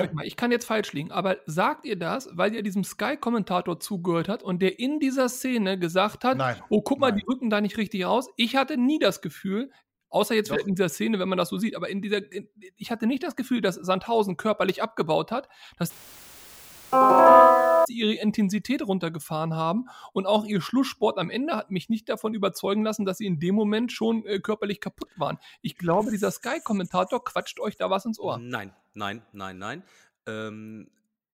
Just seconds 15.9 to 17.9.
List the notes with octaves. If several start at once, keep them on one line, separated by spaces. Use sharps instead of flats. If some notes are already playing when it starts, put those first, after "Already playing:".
C4
G#3
F#3
E4
B3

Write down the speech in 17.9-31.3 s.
sie ihre Intensität runtergefahren haben und auch ihr Schlusssport am Ende hat mich nicht davon überzeugen lassen, dass sie in dem Moment schon äh, körperlich kaputt waren. Ich glaube, dieser Sky-Kommentator quatscht euch da was ins Ohr. Nein, nein, nein, nein. Ähm,